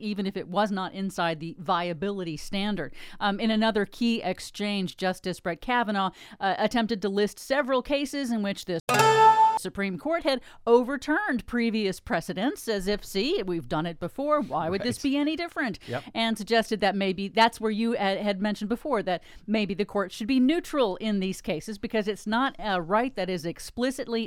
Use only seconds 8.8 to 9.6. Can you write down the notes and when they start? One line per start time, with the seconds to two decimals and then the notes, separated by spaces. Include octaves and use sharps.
8.89 B3
8.94 G#3
8.99 A4